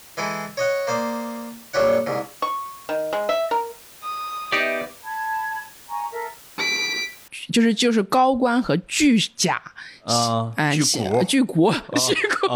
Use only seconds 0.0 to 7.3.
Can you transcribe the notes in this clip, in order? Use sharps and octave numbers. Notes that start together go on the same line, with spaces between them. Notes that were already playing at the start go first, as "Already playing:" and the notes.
E3 G#3 E4 G#4 A4
C#5 D#5 F#5
A#3 C5 D5 D#6
A#1 F#2 G3 G4 C#5 F#5
C2 G#2
C#6
D#3
G#3
E5
A#4
D#6
B3 D#4 G4 D5 E5
A5 B5 G#6
G#5 A#5 C#6
A4 A#4 E5
B6 D7